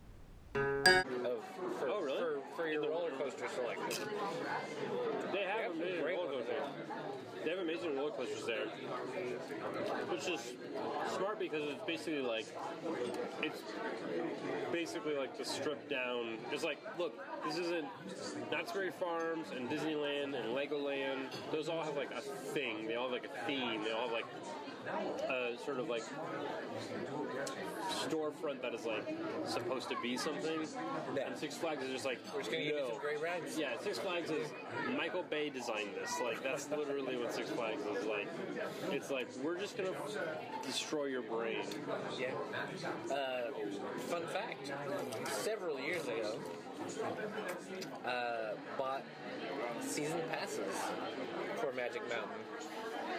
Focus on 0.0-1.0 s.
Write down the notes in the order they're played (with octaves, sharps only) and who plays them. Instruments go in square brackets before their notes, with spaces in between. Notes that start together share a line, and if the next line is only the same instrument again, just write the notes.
[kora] C#3
[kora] F#3 [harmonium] F#5 [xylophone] G#6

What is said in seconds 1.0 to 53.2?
of for, Oh, really? for, for your the- roller coaster selection. They have have amazing roller coasters. They have amazing roller coasters there, which is smart because it's basically like it's basically like the stripped down. It's like, look, this isn't Knott's Berry Farms and Disneyland and Legoland. Those all have like a thing. They all have like a theme. They all have like a sort of like storefront that is like supposed to be something. And Six Flags is just like We're just gonna give you some great rides. Yeah, Six Flags is Michael Bay designed this. Like that's literally what Six Flags is like. It's like we're just gonna destroy your brain. Yeah. Uh, fun fact: several years ago, uh, bought season passes for Magic Mountain